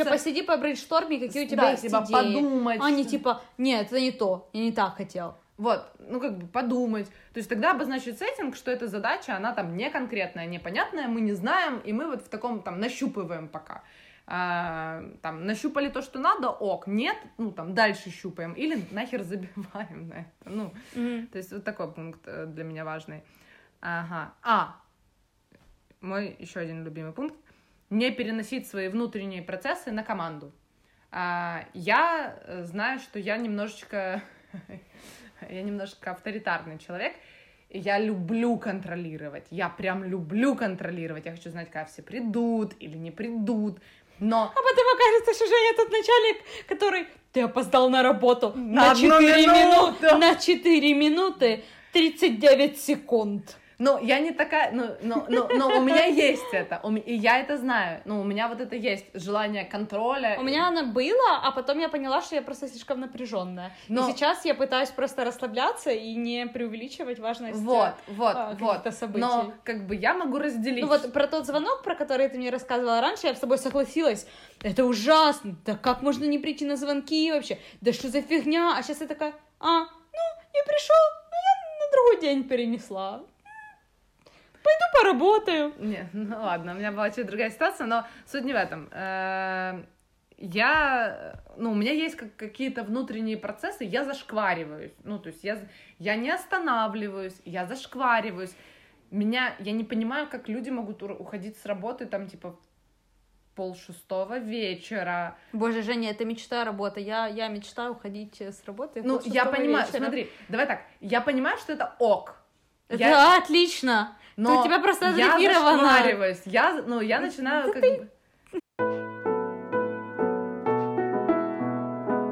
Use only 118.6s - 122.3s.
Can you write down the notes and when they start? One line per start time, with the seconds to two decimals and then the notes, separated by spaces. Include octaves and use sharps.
118.79 A2 B4
119.25 F#3 B3 A4
119.72 A2 B4
120.19 F#3 B3 A4
120.66 B2 A4
120.97 F#4
121.13 G#3 B3
121.28 E4
121.60 B2
122.07 G#3 B3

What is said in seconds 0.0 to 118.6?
вообще посиди по brainstorm е, какие у тебя Да, есть типа идеи. подумать, А не типа, нет, это не то, я не так хотел. Вот, ну как бы подумать. То есть тогда обозначить setting, что эта задача, она там не конкретная, непонятная, мы не знаем, и мы вот в таком там нащупываем пока. А, там нащупали то, что надо, ok, нет, ну там дальше щупаем или нахер забиваем на это. Ну, то есть вот такой пункт э, для меня важный. Ага. А, мой еще один любимый пункт. Не переносить свои внутренние процессы на команду. А, я э, знаю, что я немножечко... я немножко авторитарный человек, и я люблю контролировать. Я прям люблю контролировать. Я хочу знать, когда все придут или не придут. Но А потом окажется, что Женя тот начальник, который ты опоздал на работу На на, одну 4 минуту. минуты, на 4 минуты 39 секунд. Ну, я не такая, ну, но, но, но у меня есть это, и я это знаю, ну, у меня вот это есть желание контроля. У меня оно было, а потом я поняла, что я просто слишком напряженная. Но- И сейчас я пытаюсь просто расслабляться и не преувеличивать важность Вот, вот, а, вот. событий. Но, как бы, я могу разделить. Ну вот про тот звонок, про который ты мне рассказывала раньше, я с тобой согласилась. Это ужасно. Да как можно не прийти на звонки вообще? Да что за фигня? А сейчас я такая, а, ну, не пришел, ну я на другой день перенесла. Пойду поработаю. Нет, ну ладно, у меня была чуть другая ситуация, но суть не в этом. Э, я, ну, у меня есть как, какие-то внутренние процессы, я зашквариваюсь, ну, то есть я, я не останавливаюсь, я зашквариваюсь, меня, я не понимаю, как люди могут уходить с работы, там, типа, пол шестого вечера. Боже, Женя, это мечта работа. Я, я мечтаю уходить с работы. Ну, я понимаю, вечера. смотри, давай так, я понимаю, что это ок. Это я... отлично. Но у тебя просто я зашквариваюсь. Я, ну, я начинаю да как ты... бы...